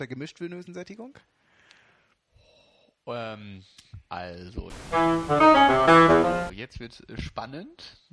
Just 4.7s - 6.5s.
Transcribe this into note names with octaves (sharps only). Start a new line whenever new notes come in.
E3
D3
D#4
C#4
C3
E3
E2
F3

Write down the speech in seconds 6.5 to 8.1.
jetzt wird es spannend.